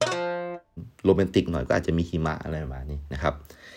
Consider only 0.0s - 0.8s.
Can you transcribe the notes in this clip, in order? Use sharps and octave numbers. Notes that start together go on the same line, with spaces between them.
D#4
F#4
F3